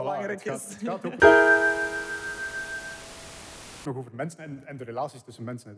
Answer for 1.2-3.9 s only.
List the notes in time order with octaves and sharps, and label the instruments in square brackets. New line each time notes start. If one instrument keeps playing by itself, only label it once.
[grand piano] E4 G#4 A#4 [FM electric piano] G6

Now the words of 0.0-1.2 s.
belangrijk het gaat, is. Het gaat ook